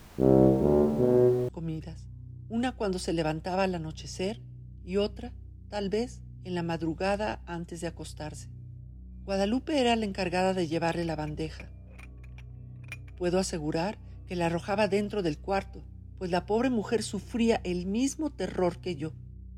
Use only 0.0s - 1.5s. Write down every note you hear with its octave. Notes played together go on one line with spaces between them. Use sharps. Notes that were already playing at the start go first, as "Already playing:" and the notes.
C2
D2
B2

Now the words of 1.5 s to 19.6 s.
comidas, una cuando se levantaba al anochecer y otra, tal vez, en la madrugada antes de acostarse. Guadalupe era la encargada de llevarle la bandeja. Puedo asegurar que la arrojaba dentro del cuarto, pues la pobre mujer sufría el mismo terror que yo.